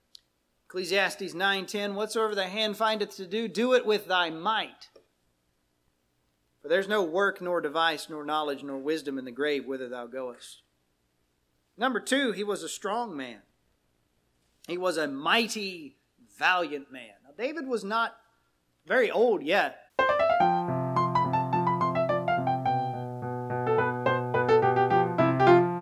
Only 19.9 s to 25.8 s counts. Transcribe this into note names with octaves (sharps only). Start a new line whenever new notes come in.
C5
D5
E5
F5
F3 G5
C3
F3 C6
B5
C3
A5
F3 A5
B5
C3 C6
E5
F3 D5
F5
C3
G5
B2 G5
B2
B2
B2
A4
B2 B4
B2 C5
B2 B4
A4
B2 G4
G4
F3 G4
C3 E4
G4
F3 F4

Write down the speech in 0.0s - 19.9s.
Ecclesiastes 9:10 Whatsoever thy hand findeth to do, do it with thy might. For there's no work nor device nor knowledge nor wisdom in the grave whither thou goest. Number two, he was a strong man. He was a mighty, valiant man. Now, David was not very old yet.